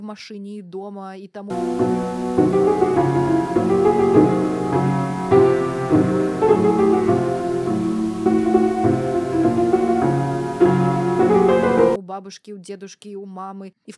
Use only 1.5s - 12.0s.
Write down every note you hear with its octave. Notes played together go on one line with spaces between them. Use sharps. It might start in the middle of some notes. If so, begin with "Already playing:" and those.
Already playing: B2 F#3 F4
B2 F#3
C3 D#3 F#3 F#4
G4
G#4
F#4
C#3 F3 F4
F4
E4
A#2 F#3 F4
G4
G#4
G4
C3 D#3 F#3 G#4
C#3 F#3
C3 F3 G4
C3 D#3 F#3
A4
A2 F#3 G#4
G#4
G4
F#4
C3 F3 F4
A2 F#3
A2 E3 F#4
F4
F#4
C3 E3 F4
F4
E4
A#2 F3 F4
F4
F#4
F4
C#3 F3
C#3 F#3 F4
A#2 F#3 F#4
G#4
G4
C5
B4
F3 A#4